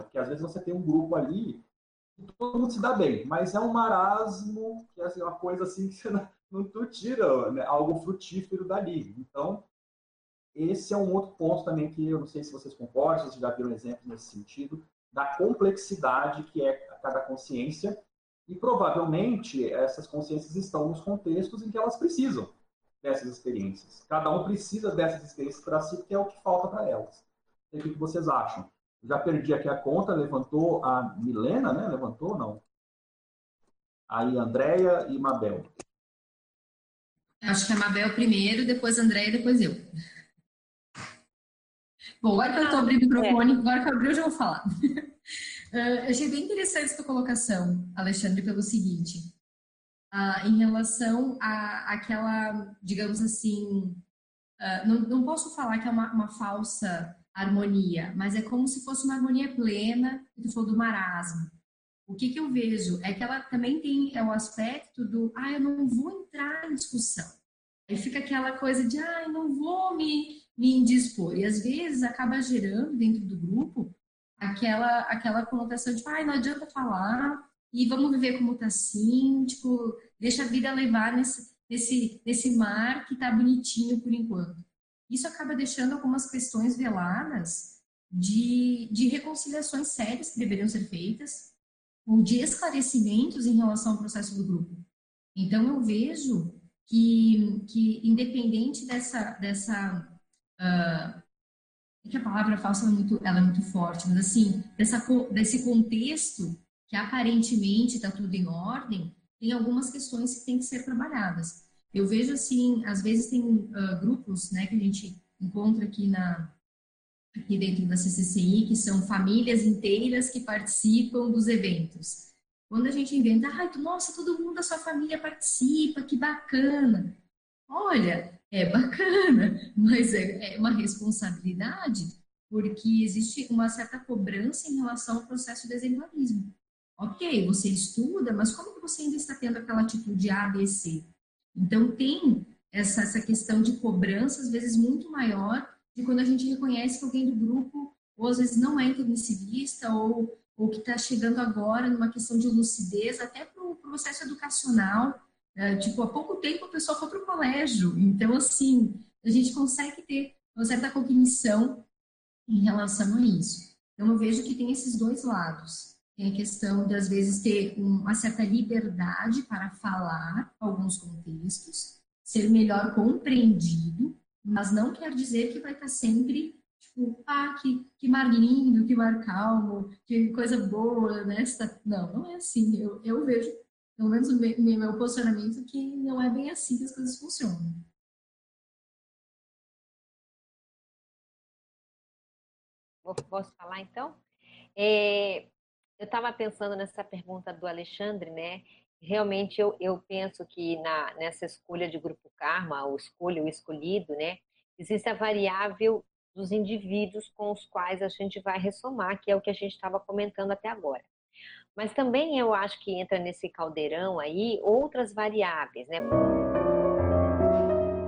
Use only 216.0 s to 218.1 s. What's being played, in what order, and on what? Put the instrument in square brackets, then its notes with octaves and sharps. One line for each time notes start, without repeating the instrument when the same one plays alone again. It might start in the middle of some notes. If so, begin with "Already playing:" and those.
Already playing: [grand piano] A#3 [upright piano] C#5 D5
[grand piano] C2 [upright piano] D#5
[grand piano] F3 [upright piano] D5
[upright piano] C#5
[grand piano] F2
[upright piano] D#5
[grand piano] F#3 [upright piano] E5
[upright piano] D#5